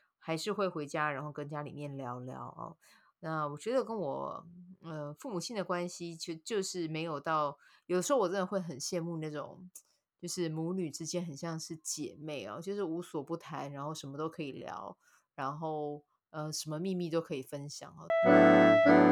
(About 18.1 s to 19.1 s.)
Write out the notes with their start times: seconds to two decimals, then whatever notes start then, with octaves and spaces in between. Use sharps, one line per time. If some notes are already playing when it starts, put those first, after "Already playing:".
Already playing: E5
18.24 A2 F#3 B3 D4
18.84 A2 F#3 B3 D4